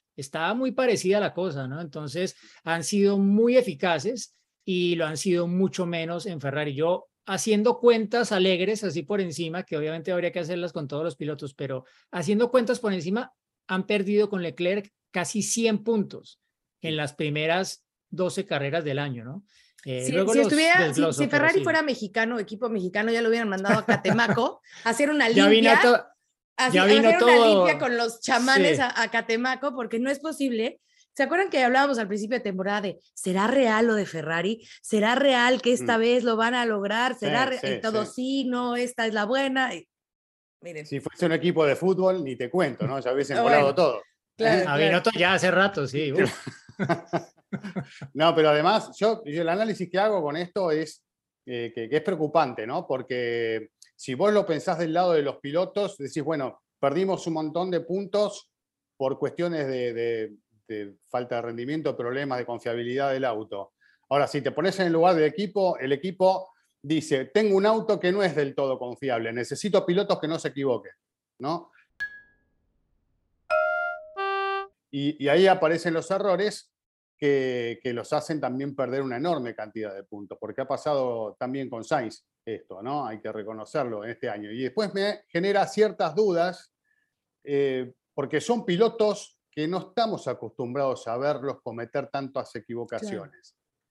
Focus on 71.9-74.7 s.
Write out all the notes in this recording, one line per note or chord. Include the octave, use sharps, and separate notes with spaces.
G#6
D#5 F5 E6
G4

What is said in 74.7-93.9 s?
Y, ahí aparecen los errores que, los hacen también perder una enorme cantidad de puntos, porque ha pasado también con Sainz esto, ¿no? Hay que reconocerlo en este año. Y después me genera ciertas dudas, eh, porque son pilotos que no estamos acostumbrados a verlos cometer tantas equivocaciones.